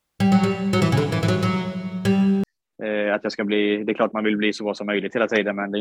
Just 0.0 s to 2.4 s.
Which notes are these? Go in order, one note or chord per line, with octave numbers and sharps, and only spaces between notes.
G3
F#3
G3
F#3
E3
C#3
D3
E3
E3
F#3
F#3
G3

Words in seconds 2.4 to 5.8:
eh, att jag ska bli. Det är klart man vill bli så bra som möjligt hela tiden, men det är